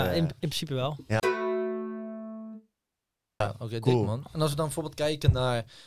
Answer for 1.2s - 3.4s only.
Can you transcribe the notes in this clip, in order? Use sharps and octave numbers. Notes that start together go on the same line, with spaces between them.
A3 F#4 B4